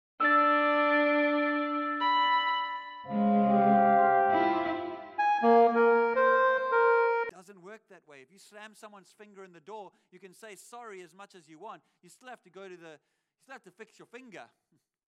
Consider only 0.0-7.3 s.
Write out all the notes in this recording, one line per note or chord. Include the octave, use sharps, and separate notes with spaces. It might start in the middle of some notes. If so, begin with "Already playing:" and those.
D4 E6 A6
B5
C#3 G#3 C5 F5
G4
E4 F4
G#5
A#3
A#4
C5
A#4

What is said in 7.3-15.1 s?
doesn't work that way. If you slam someone's finger in the door, you can say sorry as much as you want. You still have to go to the, you still have to fix your finger.